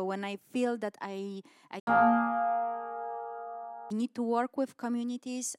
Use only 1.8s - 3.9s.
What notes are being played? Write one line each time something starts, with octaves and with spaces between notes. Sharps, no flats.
A#3 G#4 A5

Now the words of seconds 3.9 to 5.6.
need to work with communities